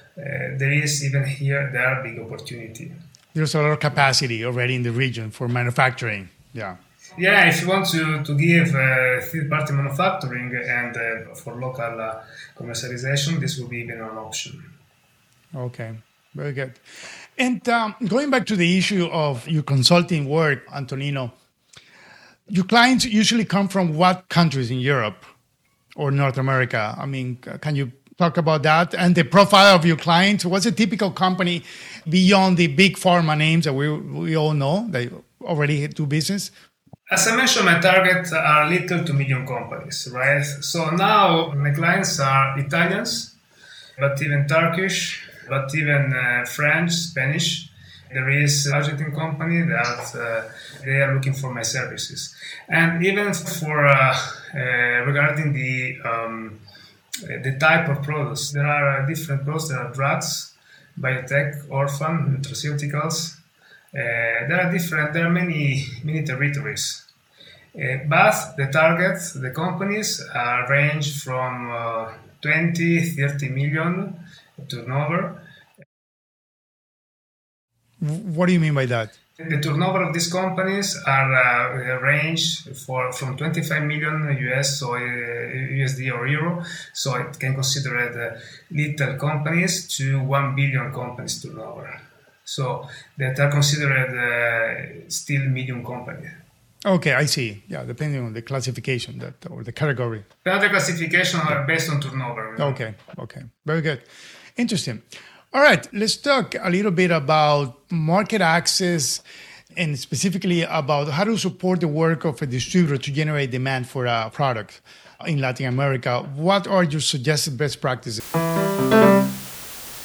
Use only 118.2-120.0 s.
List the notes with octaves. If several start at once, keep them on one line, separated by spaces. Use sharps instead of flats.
E3
G3
C3
A3
C3 G3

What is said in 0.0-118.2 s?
there is even here there are big opportunity. There's a lot of capacity already in the region for manufacturing. Yeah. Yeah, if you want to, to give uh, third party manufacturing and uh, for local uh, commercialization, this will be even an option. Okay, very good. And um, going back to the issue of your consulting work, Antonino, your clients usually come from what countries in Europe or North America? I mean, can you talk about that and the profile of your clients? What's a typical company beyond the big pharma names that we, we all know they already do business? As I mentioned, my target are little to medium companies, right? So now my clients are Italians, but even Turkish, but even uh, French, Spanish. There is Argentine company that uh, they are looking for my services, and even for uh, uh, regarding the um, the type of products, there are different products. There are drugs, biotech, orphan, nutraceuticals. there are different. There are many many territories. Uh, but the targets, the companies, uh, range from uh, 20, 30 million turnover what do you mean by that? The turnover of these companies are uh, range for from 25 million US so uh, USD or euro, so it can consider it uh, little companies to 1 billion companies turnover. So that are considered uh, still medium company. Okay, I see. Yeah, depending on the classification that or the category. The other classification are based on turnover. Okay, okay, very good, interesting. All right, let's talk a little bit about market access and specifically about how to support the work of a distributor to generate demand for a product in Latin America. What are your suggested best practices?